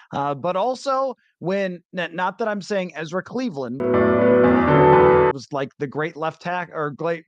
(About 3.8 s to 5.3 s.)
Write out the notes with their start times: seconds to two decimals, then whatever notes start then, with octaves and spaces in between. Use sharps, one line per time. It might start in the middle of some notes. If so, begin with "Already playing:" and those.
Already playing: A2 F#3 B3 E5
3.94 A2 D5
4.18 F#3 B3 B4
4.44 E2 D5
4.67 D3 F#3 B3 A4
4.93 E2 B4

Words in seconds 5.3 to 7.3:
was like the great left tack or great,